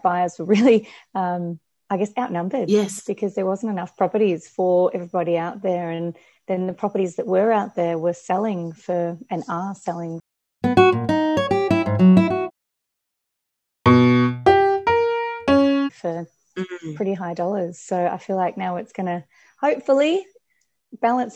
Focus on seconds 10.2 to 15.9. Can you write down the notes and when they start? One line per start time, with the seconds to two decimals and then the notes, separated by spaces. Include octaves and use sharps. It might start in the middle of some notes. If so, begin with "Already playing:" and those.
10.64 B3
10.77 F#4
10.92 A#2
11.09 D#4
11.37 C#5
11.51 G4
11.70 E4
11.86 G#2
11.99 F#3
12.17 E4
12.30 F#4
13.86 B2
14.46 G4
14.87 A#4
15.48 C#4